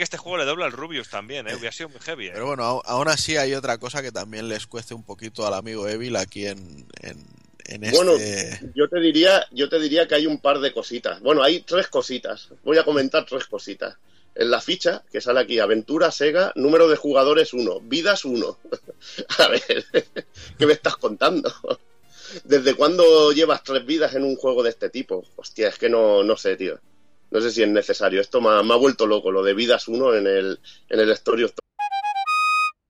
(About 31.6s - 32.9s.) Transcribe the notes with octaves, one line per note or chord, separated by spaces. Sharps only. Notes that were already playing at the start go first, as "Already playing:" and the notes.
G#5
G5
G#5
G5
D#6